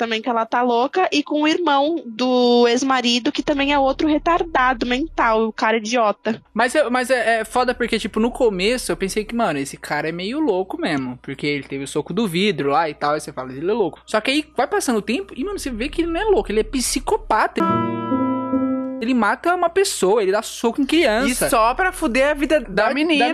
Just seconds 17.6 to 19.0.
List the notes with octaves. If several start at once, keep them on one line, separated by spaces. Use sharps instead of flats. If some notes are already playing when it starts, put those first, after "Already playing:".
Already playing: G3 E4
A#2
C4
C4